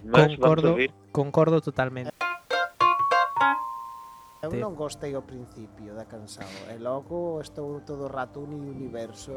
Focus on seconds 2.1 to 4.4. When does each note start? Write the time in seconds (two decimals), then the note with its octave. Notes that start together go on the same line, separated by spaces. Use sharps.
2.21 F4
2.50 C5 F5
2.81 F4 C#6
2.99 C#6
3.11 C5 F5
3.36 A#5
3.40 C#4 C6